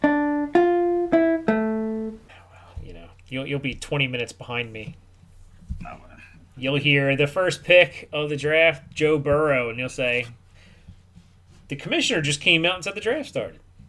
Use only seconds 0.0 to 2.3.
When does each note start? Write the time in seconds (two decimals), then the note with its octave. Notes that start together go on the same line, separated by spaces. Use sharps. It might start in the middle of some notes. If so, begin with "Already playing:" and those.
0.04 D4
0.55 F4
1.13 E4
1.48 A3